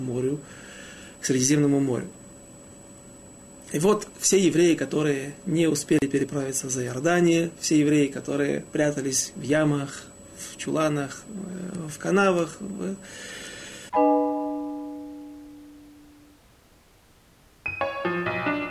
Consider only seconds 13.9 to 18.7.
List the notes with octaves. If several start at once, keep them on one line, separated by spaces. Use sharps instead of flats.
D4 B4 D#5 G#5 B5
D#7
C#5
F3
B1
D4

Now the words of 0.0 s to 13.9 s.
морю, к Средиземному морю. И вот все евреи, которые не успели переправиться за Иордание, все евреи, которые прятались в ямах, в чуланах, э, в канавах,